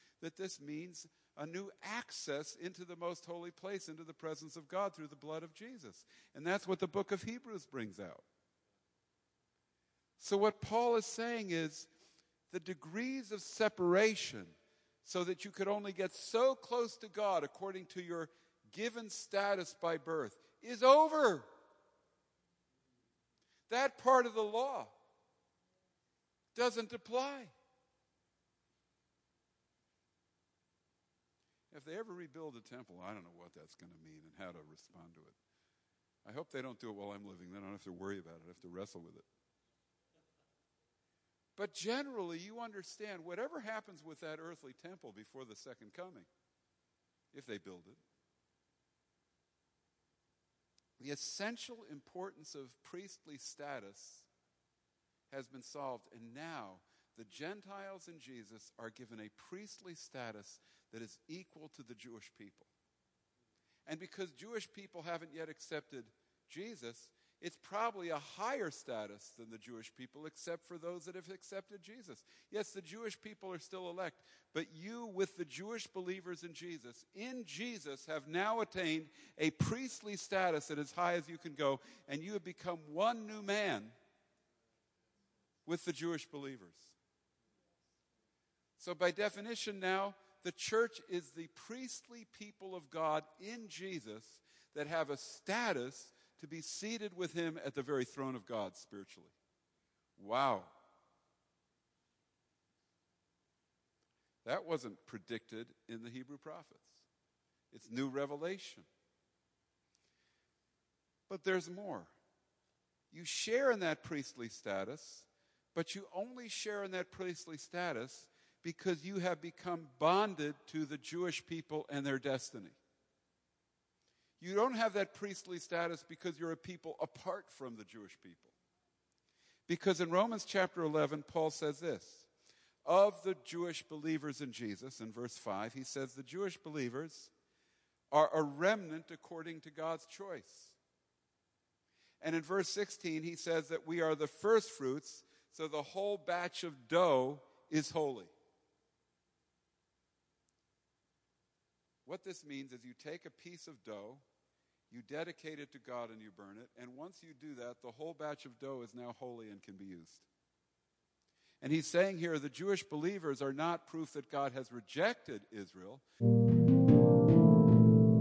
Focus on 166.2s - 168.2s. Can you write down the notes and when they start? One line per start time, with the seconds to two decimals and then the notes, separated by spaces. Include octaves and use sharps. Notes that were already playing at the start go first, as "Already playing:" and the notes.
Already playing: A#2 G3 A#3
166.48 E3 A#3
166.68 C4
166.88 C3 F3 A#3 D4
167.28 C3 E3 A3 E4
167.68 A#2 A3